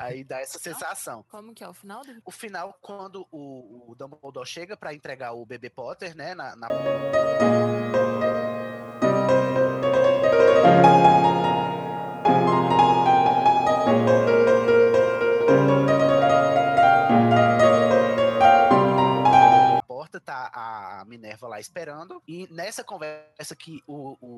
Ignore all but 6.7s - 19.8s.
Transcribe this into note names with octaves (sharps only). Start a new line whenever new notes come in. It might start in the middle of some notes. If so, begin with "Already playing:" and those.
Already playing: C#3 C#5 D#5
C#5
D#5
A#2 G#3 D#5
C5
D#5
C3 G3 D#5
C5
C5
C#5
C5
C#5
D#5
A#4
C5
C#5
D#5
C#3 F3 G#3 F5
G#5
G#5
A#5
A#5
C3 F3 G#3 G#5
C6
A#5
A#5
G#5
G5
G#5
G#5
D#5
A#2 G#3 C#5
C5
A#4
C5
A#4
C5
A#4
A#4
C#3 G3 C5
C#5
D#5
D#5
C#5
F5
D#5
F5
F5
G5
A#2 G#3
F5
D#5
D#5
C#5
C5
C#5
G5
F5
C3 G3 C6
A#5
G#5
G5
G#5
G5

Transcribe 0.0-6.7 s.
aí dá essa sensação Como que é o final do. o final, quando o, o Dumbledore chega pra entregar o bebê Potter, né, na, na